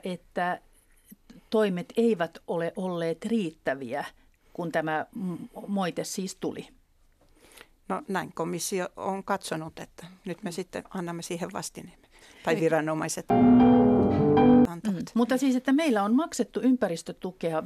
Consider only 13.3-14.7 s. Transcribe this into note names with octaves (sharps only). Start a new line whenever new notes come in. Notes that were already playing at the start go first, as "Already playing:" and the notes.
Already playing: B1 B2 G#3 F5 G5
B2
B3 G5
G#3
G2
D3
B3 G5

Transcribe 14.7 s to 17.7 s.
antavat. Mm. Mutta siis, että meillä on maksettu ympäristötukea